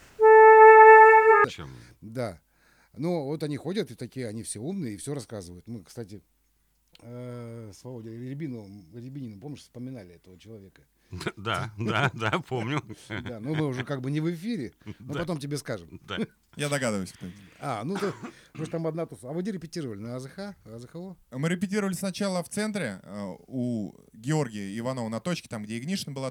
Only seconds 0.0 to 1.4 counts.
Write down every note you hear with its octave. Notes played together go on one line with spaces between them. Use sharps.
A4
G#4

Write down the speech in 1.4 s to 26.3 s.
зачем? Да. Но вот они ходят и такие, они все умные и все рассказывают. Мы, кстати, э, с Володей Рябиновым, Рябининым, помнишь, вспоминали этого человека. Да, да, да, помню. Да, ну мы уже как бы не в эфире, но Да. потом тебе скажем. Да. Я догадываюсь, кто. А, ну то, может там одна туса. А вы где репетировали? На АЗХ? АЗХО? Мы репетировали сначала в центре э, у Георгия Иванова на точке, там, где Игнишин была